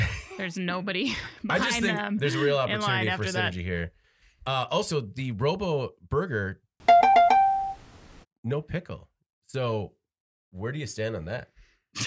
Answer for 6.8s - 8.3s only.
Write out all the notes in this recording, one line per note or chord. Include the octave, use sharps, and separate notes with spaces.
F5
G5
F5
G5